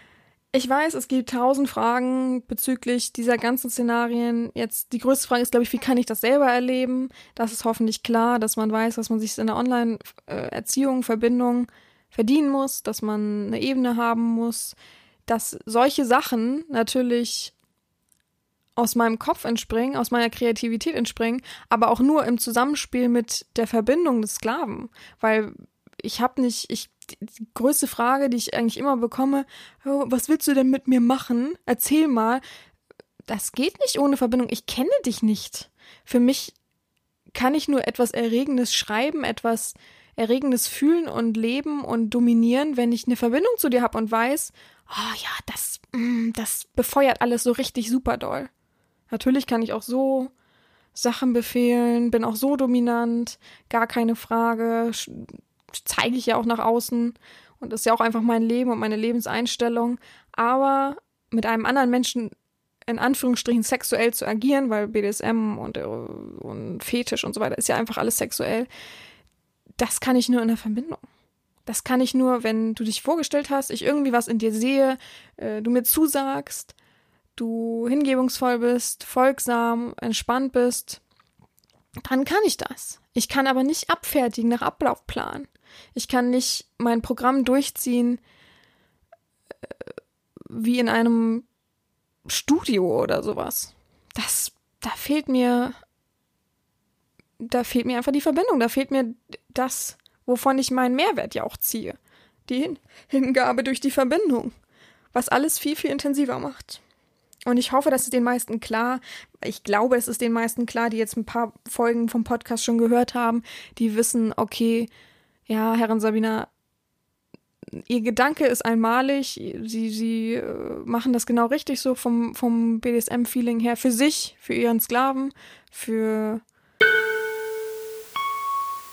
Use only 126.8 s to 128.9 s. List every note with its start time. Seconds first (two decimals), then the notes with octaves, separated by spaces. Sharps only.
126.81 A4 F#6 G6
128.16 C#6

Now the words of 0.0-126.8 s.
Ich weiß, es gibt tausend Fragen bezüglich dieser ganzen Szenarien. Jetzt die größte Frage ist, glaube ich, wie kann ich das selber erleben? Das ist hoffentlich klar, dass man weiß, dass man sich in der Online-Erziehung, Verbindung verdienen muss, dass man eine Ebene haben muss, dass solche Sachen natürlich aus meinem Kopf entspringen, aus meiner Kreativität entspringen, aber auch nur im Zusammenspiel mit der Verbindung des Sklaven, weil ich habe nicht, ich die größte Frage, die ich eigentlich immer bekomme, oh, was willst du denn mit mir machen? Erzähl mal. Das geht nicht ohne Verbindung. Ich kenne dich nicht. Für mich kann ich nur etwas Erregendes schreiben, etwas Erregendes fühlen und leben und dominieren, wenn ich eine Verbindung zu dir habe und weiß, oh ja, das, mm, das befeuert alles so richtig super doll. Natürlich kann ich auch so Sachen befehlen, bin auch so dominant, gar keine Frage, zeige ich ja auch nach außen und ist ja auch einfach mein Leben und meine Lebenseinstellung. Aber mit einem anderen Menschen in Anführungsstrichen sexuell zu agieren, weil BDSM und, äh, und Fetisch und so weiter ist ja einfach alles sexuell, das kann ich nur in der Verbindung. Das kann ich nur, wenn du dich vorgestellt hast, ich irgendwie was in dir sehe, äh, du mir zusagst, du hingebungsvoll bist, folgsam, entspannt bist, dann kann ich das. Ich kann aber nicht abfertigen nach Ablaufplan. Ich kann nicht mein Programm durchziehen äh, wie in einem Studio oder sowas. Das, da fehlt mir, da fehlt mir einfach die Verbindung. Da fehlt mir das, wovon ich meinen Mehrwert ja auch ziehe. Die Hingabe durch die Verbindung. Was alles viel, viel intensiver macht. Und ich hoffe, das ist den meisten klar. Ich glaube, es ist den meisten klar, die jetzt ein paar Folgen vom Podcast schon gehört haben, die wissen, okay, ja, Herrin Sabina, ihr Gedanke ist einmalig, sie, sie äh, machen das genau richtig so vom, vom BDSM-Feeling her für sich, für ihren Sklaven, für